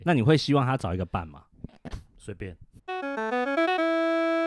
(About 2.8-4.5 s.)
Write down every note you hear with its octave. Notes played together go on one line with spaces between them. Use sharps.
F#4
C#4
A3
B3
C#4
E4
F#4
E4